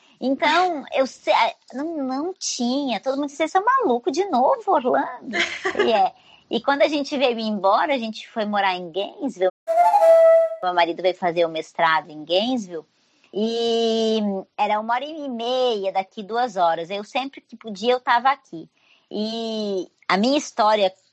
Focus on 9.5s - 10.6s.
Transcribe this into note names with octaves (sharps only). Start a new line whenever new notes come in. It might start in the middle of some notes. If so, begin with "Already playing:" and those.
E5
F5
A5
G#5
E5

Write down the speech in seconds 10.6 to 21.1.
Meu marido veio fazer o mestrado em Gainesville. E era uma hora e meia, daqui duas horas. Eu sempre que podia, eu estava aqui. E a minha história